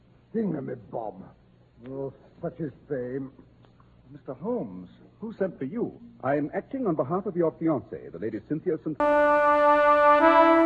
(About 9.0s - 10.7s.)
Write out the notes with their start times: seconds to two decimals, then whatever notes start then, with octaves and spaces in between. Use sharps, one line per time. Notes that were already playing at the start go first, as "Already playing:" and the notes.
Already playing: D4
10.21 E4